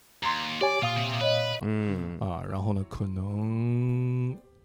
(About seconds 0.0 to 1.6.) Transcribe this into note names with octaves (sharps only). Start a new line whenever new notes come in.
D#2 A#5 C6
G4 C#5 D5 G#5
A#2 F4 F5 D#6
C3
B4 C#5 D#5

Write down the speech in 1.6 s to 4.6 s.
嗯啊，然后呢，可能